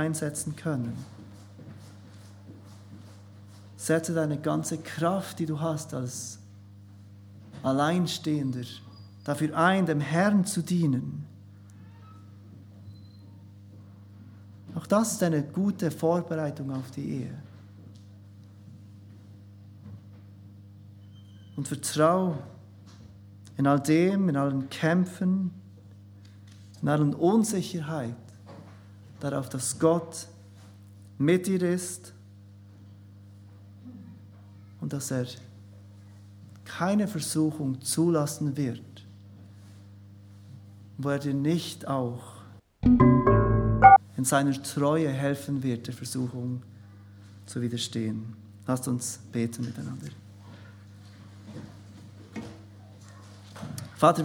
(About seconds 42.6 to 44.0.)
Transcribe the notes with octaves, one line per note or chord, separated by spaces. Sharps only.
E1 B3
C3 B3 C#4 F#4 D5
G#1 A2 G4 D5
C5 G5 D6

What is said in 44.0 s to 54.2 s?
in seiner Treue helfen wird, der Versuchung zu widerstehen. Lasst uns beten miteinander. Vater,